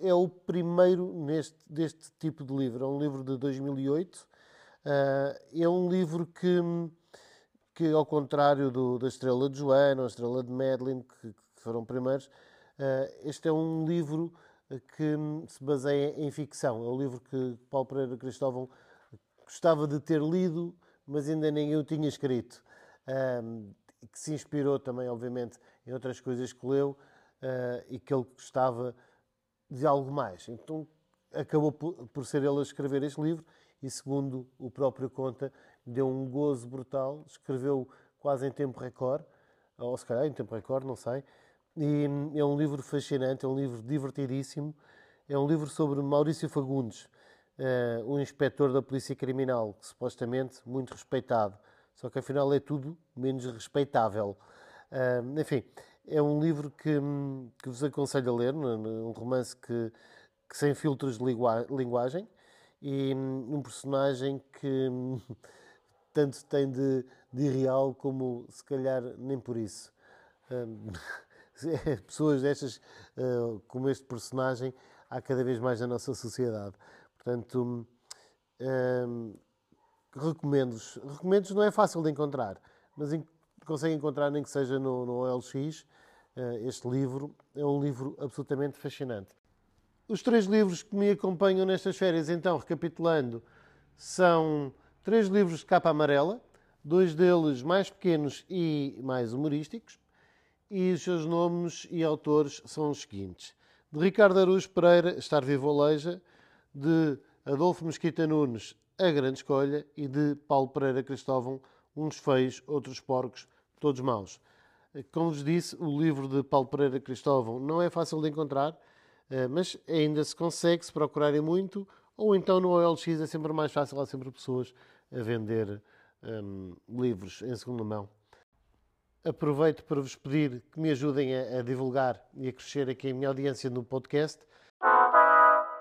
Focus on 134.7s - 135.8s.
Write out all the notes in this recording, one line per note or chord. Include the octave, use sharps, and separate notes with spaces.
B3 C4 E4 F#4 A4
C#4 E4 B4 D#5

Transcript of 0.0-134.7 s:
é o primeiro neste, deste tipo de livro. É um livro de 2008. Eh, é um livro que, que ao contrário do, da Estrela de Joana ou a Estrela de Madeline, que, que foram primeiros, eh, este é um livro que se baseia em ficção. É um livro que Paulo Pereira Cristóvão gostava de ter lido, mas ainda ninguém o tinha escrito. que se inspirou também, obviamente, em outras coisas que leu, uh, e que ele gostava de algo mais. Então acabou por, ser ele a escrever este livro e, segundo o próprio conta, deu um gozo brutal, escreveu quase em tempo recorde, ou se calhar em tempo recorde, não sei. E é um livro fascinante, é um livro divertidíssimo. É um livro sobre Maurício Fagundes, uh, um inspetor da Polícia Criminal, que supostamente muito respeitado, só que afinal é tudo menos respeitável. Uh, enfim, é um livro que, que vos aconselho a ler, um romance que, que sem filtros de linguagem e um personagem que tanto tem de, de irreal como se calhar nem por isso. Pessoas destas, como este personagem, há cada vez mais na nossa sociedade. Portanto, hum, recomendo-vos. Recomendo-vos não é fácil de encontrar, mas conseguem encontrar nem que seja no, no OLX. Eh, este livro é um livro absolutamente fascinante. Os três livros que me acompanham nestas férias, então, recapitulando, são três livros de capa amarela, dois deles mais pequenos e mais humorísticos, e os seus nomes e autores são os seguintes: de Ricardo Aruz Pereira, Estar Vivo Aleija, de Adolfo Mesquita Nunes, A Grande Escolha, e de Paulo Pereira Cristóvão, Uns Feios, Outros Porcos, Todos Maus. Como vos disse, o livro de Paulo Pereira Cristóvão não é fácil de encontrar, eh, mas ainda se consegue se procurarem muito, ou então no OLX é sempre mais fácil, há sempre pessoas a vender um, livros em segunda mão. Aproveito para vos pedir que me ajudem a, a, divulgar e a crescer aqui a minha audiência no podcast,